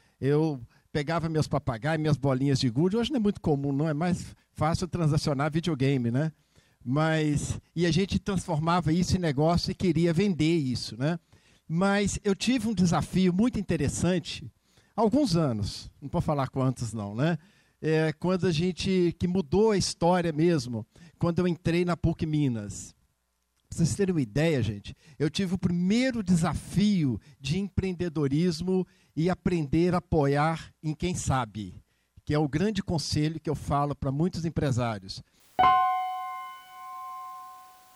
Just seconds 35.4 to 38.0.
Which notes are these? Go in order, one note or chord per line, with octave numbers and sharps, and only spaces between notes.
F#5 C6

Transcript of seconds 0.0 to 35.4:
Eu pegava meus papagaios, minhas bolinhas de gude. Hoje não é muito comum, não é mais fácil transacionar videogame, né? Mas e a gente transformava isso em negócio e queria vender isso, né? Mas eu tive um desafio muito interessante, há alguns anos, não vou falar quantos não, né? É, quando a gente que mudou a história mesmo, quando eu entrei na PUC Minas. Para vocês terem uma ideia, gente, eu tive o primeiro desafio de empreendedorismo e aprender a apoiar em quem sabe, que é o grande conselho que eu falo para muitos empresários.